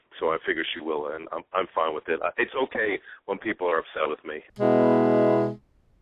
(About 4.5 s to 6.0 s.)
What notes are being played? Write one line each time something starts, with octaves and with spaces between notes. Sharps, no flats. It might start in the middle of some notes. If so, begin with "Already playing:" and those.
B2 G#3 B3 E4